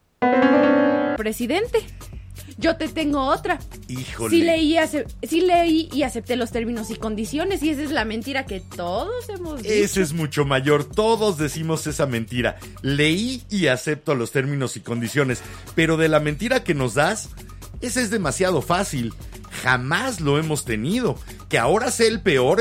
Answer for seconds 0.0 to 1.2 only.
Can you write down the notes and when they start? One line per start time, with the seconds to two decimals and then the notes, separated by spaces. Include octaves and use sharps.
0.22 B3
0.32 C4
0.42 C#4
0.53 D4
0.63 C#4